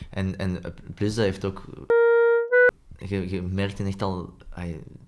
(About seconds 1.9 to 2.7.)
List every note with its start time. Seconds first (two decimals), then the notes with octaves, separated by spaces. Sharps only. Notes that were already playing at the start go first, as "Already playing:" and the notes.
Already playing: A#4
2.52 B4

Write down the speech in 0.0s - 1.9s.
en, en plus dat heeft ook,